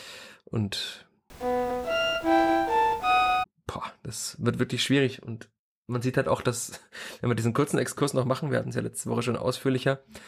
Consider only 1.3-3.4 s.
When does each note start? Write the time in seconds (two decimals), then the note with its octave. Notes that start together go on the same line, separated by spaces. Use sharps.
1.42 B3
1.86 E5 F6
2.24 E4 G5
2.66 A#4 A5
3.03 F#5 D#6